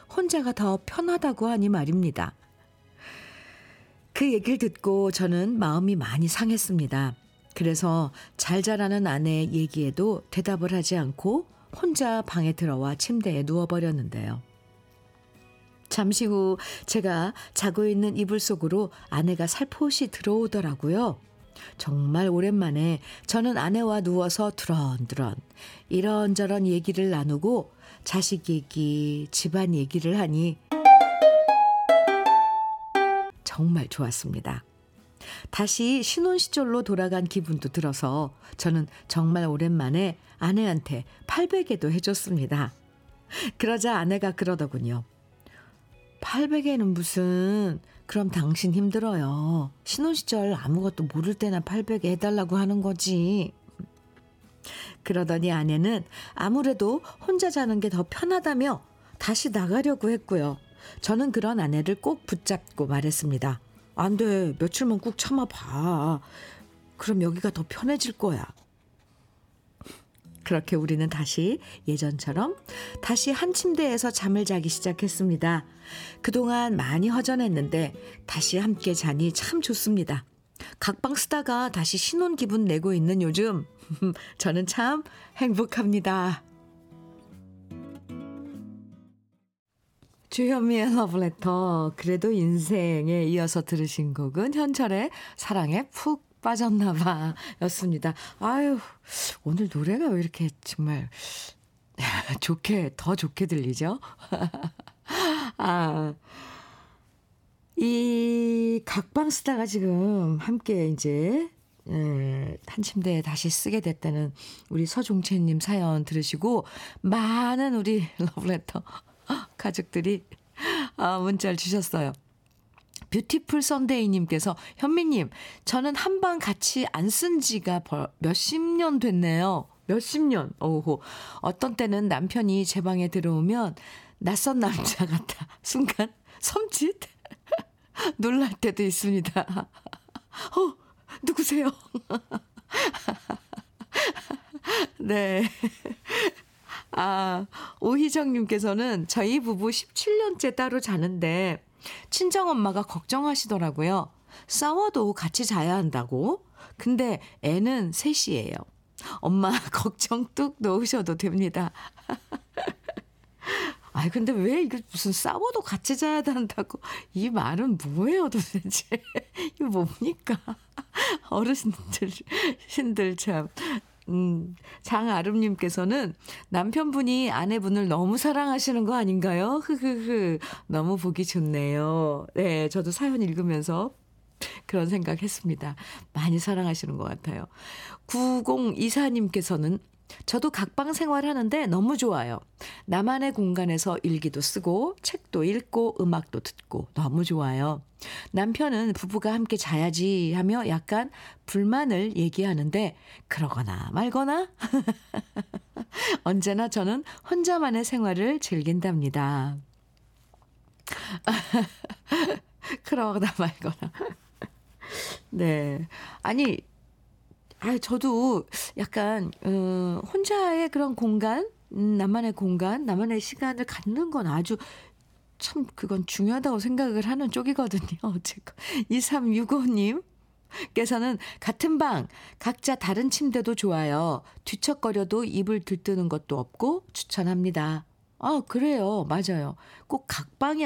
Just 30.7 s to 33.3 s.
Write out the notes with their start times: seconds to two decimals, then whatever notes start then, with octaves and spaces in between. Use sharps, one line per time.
30.71 D#4
30.85 G5
31.01 F5
31.22 D#5
31.48 G#5
31.89 E5
32.07 G4
32.26 A5
32.95 G4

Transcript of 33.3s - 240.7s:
정말 좋았습니다. 다시 신혼 시절로 돌아간 기분도 들어서 저는 정말 오랜만에 아내한테 팔베개도 해줬습니다. 그러자 아내가 그러더군요. 팔베개는 무슨, 그럼 당신 힘들어요. 신혼 시절 아무것도 모를 때나 팔베개 해달라고 하는 거지. 그러더니 아내는 아무래도 혼자 자는 게더 편하다며 다시 나가려고 했고요. 저는 그런 아내를 꼭 붙잡고 말했습니다. 안 돼. 며칠만 꾹 참아봐. 그럼 여기가 더 편해질 거야. 그렇게 우리는 다시 예전처럼 다시 한 침대에서 잠을 자기 시작했습니다. 그동안 많이 허전했는데 다시 함께 자니 참 좋습니다. 각방 쓰다가 다시 신혼 기분 내고 있는 요즘 저는 참 행복합니다. 주현미의 러브레터 그래도 인생에 이어서 들으신 곡은 현철의 사랑에 푹 빠졌나 봐 였습니다. 아유 오늘 노래가 왜 이렇게 정말 좋게 더 좋게 들리죠? 아. 이 각방 쓰다가 지금 함께 이제 예, 한 침대에 다시 쓰게 됐다는 우리 서종채님 사연 들으시고 많은 우리 러브레터 가족들이 아, 문자를 주셨어요. 뷰티풀 선데이님께서 현미님, 저는 한방 같이 안쓴 지가 몇십 년 됐네요. 몇십 년. 오호. 어떤 때는 남편이 제 방에 들어오면 낯선 남자 같아. 순간 섬짓? 놀랄 때도 있습니다. 어, 누구세요? 네. 아, 오희정님께서는 저희 부부 17년째 따로 자는데, 친정엄마가 걱정하시더라고요. 싸워도 같이 자야 한다고? 근데 애는 셋이에요. 엄마 걱정 뚝 놓으셔도 됩니다. 아이, 근데 왜 이거 무슨 싸워도 같이 자야 된다고. 이 말은 뭐예요, 도대체. 이거 뭡니까? 어르신들, 신들 참. 음, 장아름님께서는 남편분이 아내분을 너무 사랑하시는 거 아닌가요? 흐흐흐. 너무 보기 좋네요. 네, 저도 사연 읽으면서 그런 생각 했습니다. 많이 사랑하시는 것 같아요. 9024님께서는 저도 각방 생활하는데 너무 좋아요. 나만의 공간에서 일기도 쓰고 책도 읽고 음악도 듣고 너무 좋아요. 남편은 부부가 함께 자야지 하며 약간 불만을 얘기하는데 그러거나 말거나 언제나 저는 혼자만의 생활을 즐긴답니다. 그러거나 말거나. 네. 아니, 아, 저도 약간, 어, 혼자의 그런 공간, 음, 나만의 공간, 나만의 시간을 갖는 건 아주 참 그건 중요하다고 생각을 하는 쪽이거든요. 어쨌건. 2365님. 께서는 같은 방, 각자 다른 침대도 좋아요. 뒤척거려도 입을 들뜨는 것도 없고 추천합니다. 아, 그래요. 맞아요. 꼭 각방이